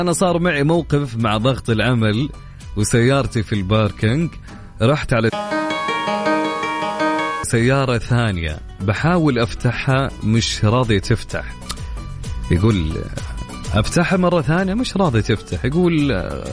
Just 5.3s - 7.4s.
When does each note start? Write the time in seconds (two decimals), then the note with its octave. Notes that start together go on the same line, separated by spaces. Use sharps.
5.32 G#3
5.51 D#4
5.70 C#5
5.88 A#4
6.07 G#3
6.26 D#4
6.44 C#5
6.63 A#4
6.82 G#3
7.00 D#4
7.19 C#5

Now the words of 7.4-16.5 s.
سيارة ثانية. بحاول أفتحها مش راضية تفتح. يقول أفتحها مرة ثانية مش راضية تفتح. يقول